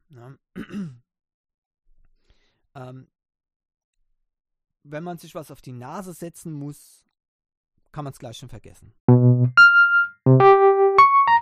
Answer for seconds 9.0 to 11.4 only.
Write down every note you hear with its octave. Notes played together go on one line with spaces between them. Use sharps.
B2
F6
C3
G4
C#6
A#5